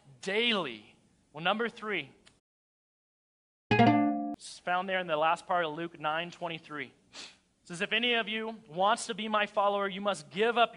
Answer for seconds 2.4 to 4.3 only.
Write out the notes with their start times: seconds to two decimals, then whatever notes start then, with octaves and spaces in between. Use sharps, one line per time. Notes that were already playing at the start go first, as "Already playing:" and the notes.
3.71 G#4
3.79 A#3
3.87 D4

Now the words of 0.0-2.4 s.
daily. Well, number three,